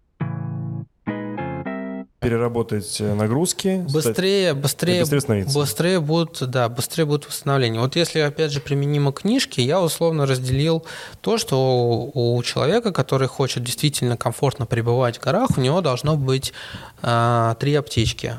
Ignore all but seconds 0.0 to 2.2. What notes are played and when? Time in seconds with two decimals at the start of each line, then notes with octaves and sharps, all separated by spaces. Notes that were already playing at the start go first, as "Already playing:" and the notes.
0.21 A2 C#3 E3
1.07 A#2 G#3 D#4 G#4 B4 D#5
1.38 F2 C#3 A3 F4 C5 G#5
1.65 G3 C4 A#4 E5